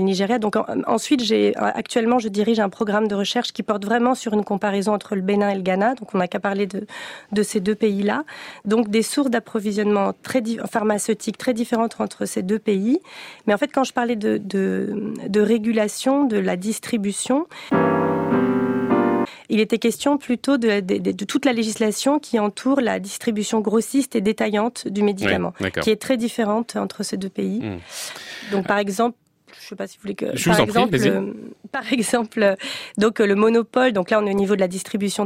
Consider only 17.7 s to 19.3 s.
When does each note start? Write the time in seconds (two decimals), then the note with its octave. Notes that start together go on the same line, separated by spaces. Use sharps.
17.71 G2 E3 G3 A#3 C#4
18.31 B2 G3 C4
18.90 B2 G3 A#3 D4 F4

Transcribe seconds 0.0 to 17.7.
Nigeria. Donc en- ensuite, j'ai euh, actuellement, je dirige un programme de recherche qui porte vraiment sur une comparaison entre le Bénin et le Ghana. Donc on n'a qu'à parler de de ces deux pays-là. Donc des sources d'approvisionnement très pharmaceutiques très différentes entre ces deux pays. Mais en fait, quand je parlais de de, de régulation de la distribution,